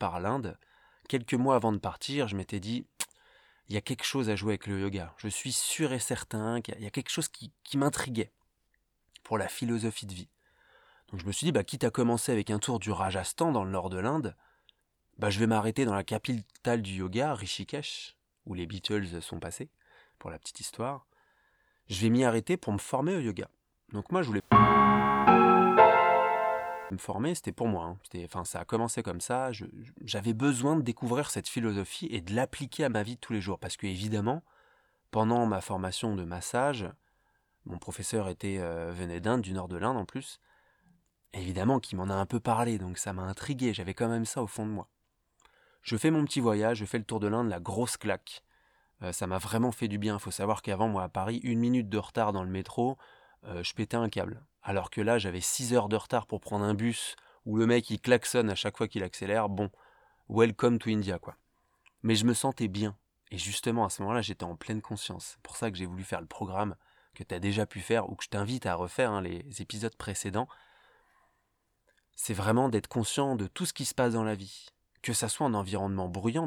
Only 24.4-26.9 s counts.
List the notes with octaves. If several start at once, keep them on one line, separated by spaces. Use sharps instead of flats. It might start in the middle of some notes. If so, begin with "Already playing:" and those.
C#2 C#6
F#3 A#3 G5 G#5 E6
A4 C5 E5 F5 A5 A#5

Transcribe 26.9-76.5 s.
me former, c'était pour moi. Hein. Enfin, ça a commencé comme ça. J'avais besoin de découvrir cette philosophie et de l'appliquer à ma vie de tous les jours. Parce que évidemment, pendant ma formation de massage, mon professeur était euh, venait d'Inde, du nord de l'Inde en plus. Évidemment qu'il m'en a un peu parlé, donc ça m'a intrigué. J'avais quand même ça au fond de moi. Je fais mon petit voyage, je fais le tour de l'Inde, la grosse claque. Euh, ça m'a vraiment fait du bien. Il faut savoir qu'avant, moi, à Paris, une minute de retard dans le métro, euh, je pétais un câble. Alors que là, j'avais 6 heures de retard pour prendre un bus où le mec, il klaxonne à chaque fois qu'il accélère. Bon, welcome to India, quoi. Mais je me sentais bien. Et justement, à ce moment-là, j'étais en pleine conscience. C'est pour ça que j'ai voulu faire le programme que tu déjà pu faire ou que je t'invite à refaire, hein, les épisodes précédents, c'est vraiment d'être conscient de tout ce qui se passe dans la vie. Que ça soit un environnement bruyant